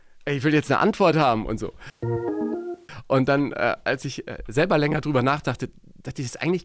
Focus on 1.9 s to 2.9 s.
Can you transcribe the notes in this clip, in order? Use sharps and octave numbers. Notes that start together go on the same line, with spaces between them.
A#2 F4 A#4
D#4 G#4
A#3
F4